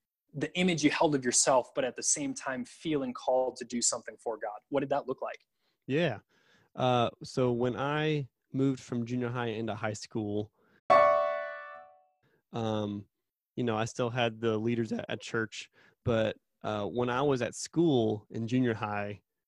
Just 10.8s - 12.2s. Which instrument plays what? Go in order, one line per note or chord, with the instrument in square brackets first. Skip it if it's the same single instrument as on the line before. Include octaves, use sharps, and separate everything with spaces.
[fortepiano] D5 E5 F#5 C#6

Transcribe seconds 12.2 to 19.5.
um, you know i still had the leaders at, at church but uh, when i was at school in junior high